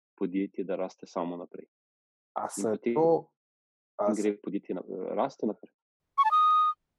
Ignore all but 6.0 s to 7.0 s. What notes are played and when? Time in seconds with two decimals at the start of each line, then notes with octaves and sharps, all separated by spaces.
6.18 C#6
6.25 A5
6.31 D#6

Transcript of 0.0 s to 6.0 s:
podjetje, da raste samo naprej. A se potem, to, a gre podjetje na, raste naprej?